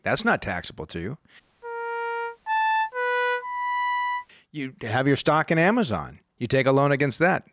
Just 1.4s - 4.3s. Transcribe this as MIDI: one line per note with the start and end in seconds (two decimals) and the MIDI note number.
1.65 2.31 70
2.48 2.84 81
2.95 3.38 71
3.43 4.19 83